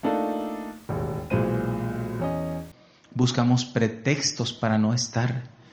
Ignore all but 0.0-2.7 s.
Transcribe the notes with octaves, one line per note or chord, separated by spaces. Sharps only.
A3 A#3 D4 D#4 F4 A4
E1 A1 D#2
B1 A#2 E3 G#3 C5 D#7
E2 C#4 D#5